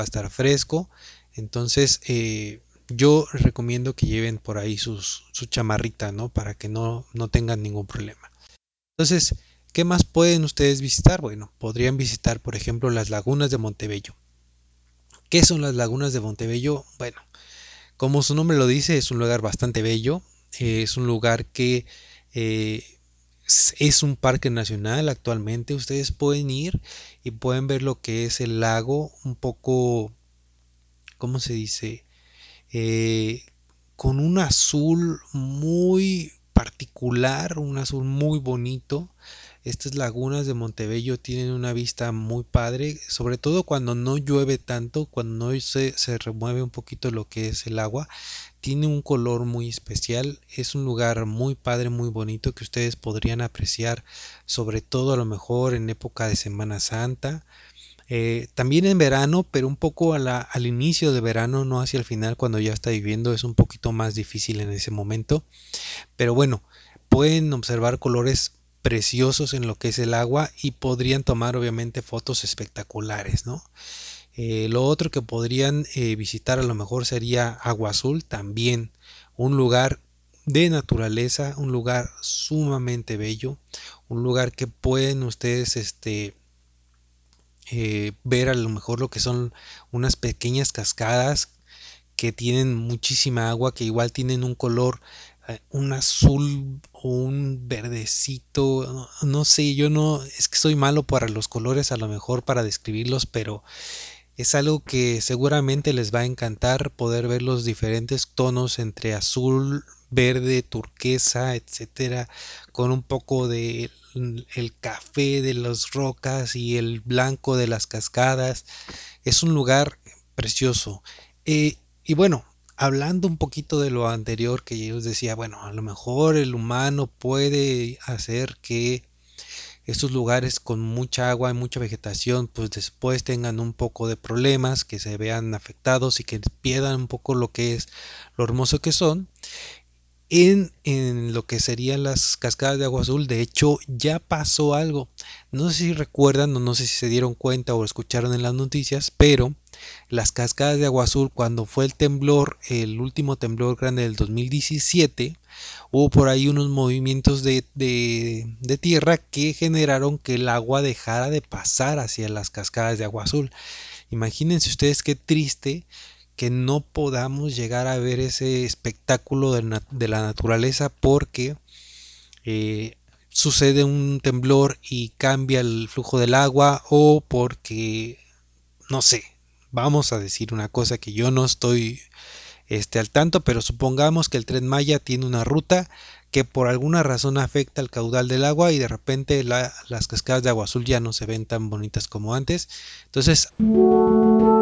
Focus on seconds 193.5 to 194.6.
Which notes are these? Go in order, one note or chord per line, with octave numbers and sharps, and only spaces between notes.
A3
F#4
A4
A3
A3
A4